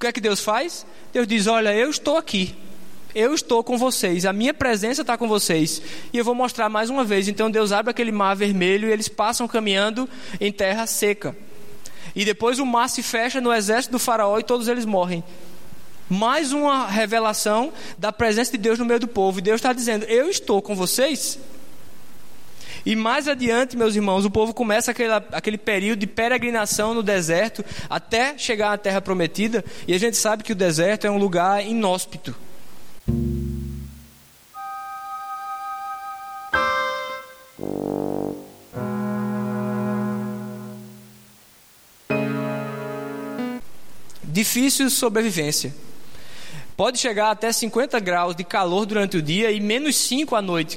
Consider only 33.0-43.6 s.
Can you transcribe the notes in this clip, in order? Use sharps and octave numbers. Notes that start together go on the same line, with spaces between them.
C#2 A#2
G5 D#6
C5 D5 D6 E6 G6
G1
B2 G#3
C#3 A3 D#5 D#7
B3